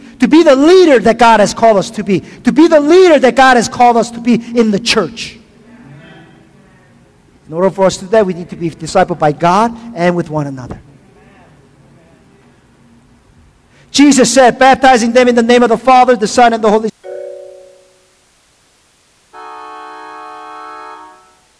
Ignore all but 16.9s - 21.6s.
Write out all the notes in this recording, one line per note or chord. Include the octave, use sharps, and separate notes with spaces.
F#4 A#4 B4 C#5 D5 F#5
D#4 F#4 A4 G#5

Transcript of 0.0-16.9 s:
To be the leader that God has called us to be. To be the leader that God has called us to be in the church. In order for us to that, we need to be discipled by God and with one another. Jesus said, baptizing them in the name of the Father, the Son, and the Holy